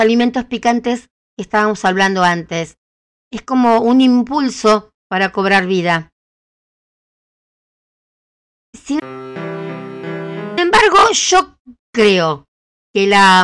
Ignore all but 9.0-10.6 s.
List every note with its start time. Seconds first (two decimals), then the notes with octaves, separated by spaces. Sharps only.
9.02 C3
9.36 E3 G3
9.69 C3
10.03 E3 G3
10.37 G#3